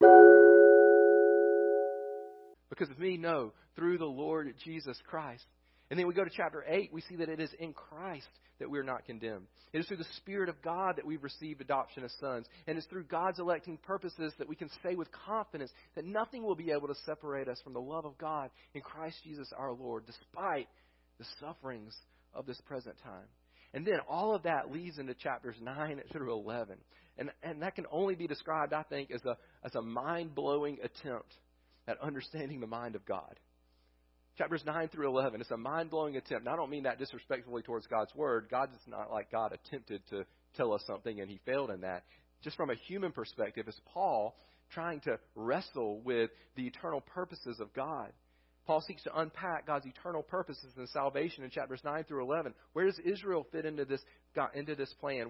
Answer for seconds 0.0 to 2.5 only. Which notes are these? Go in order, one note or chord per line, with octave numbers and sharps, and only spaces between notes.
F4 G#4 C#5 F#5 F#6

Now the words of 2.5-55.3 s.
Because of me? No. Through the Lord Jesus Christ. And then we go to chapter 8, we see that it is in Christ that we are not condemned. It is through the Spirit of God that we've received adoption as sons. And it's through God's electing purposes that we can say with confidence that nothing will be able to separate us from the love of God in Christ Jesus our Lord, despite the sufferings of this present time. And then all of that leads into chapters 9 through 11. And, and that can only be described, I think, as a, as a mind blowing attempt at understanding the mind of God. Chapters 9 through 11. It's a mind blowing attempt. And I don't mean that disrespectfully towards God's Word. God is not like God attempted to tell us something and he failed in that. Just from a human perspective, it's Paul trying to wrestle with the eternal purposes of God. Paul seeks to unpack God's eternal purposes in salvation in chapters 9 through 11. Where does Israel fit into this, into this plan?